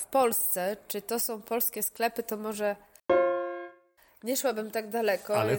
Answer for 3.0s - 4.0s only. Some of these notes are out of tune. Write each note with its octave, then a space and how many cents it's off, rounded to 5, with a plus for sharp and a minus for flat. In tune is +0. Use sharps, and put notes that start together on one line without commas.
F4 -5 C5 +45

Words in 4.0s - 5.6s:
nie szłabym tak daleko. Ale